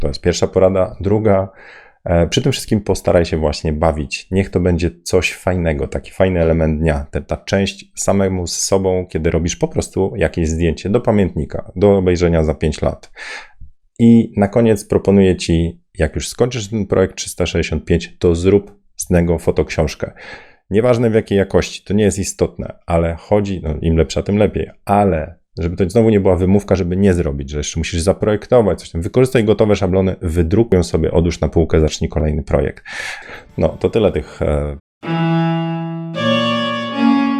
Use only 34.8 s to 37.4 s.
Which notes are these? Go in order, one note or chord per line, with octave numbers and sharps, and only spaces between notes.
E3
A#2 C#5 D5
A#3 C#4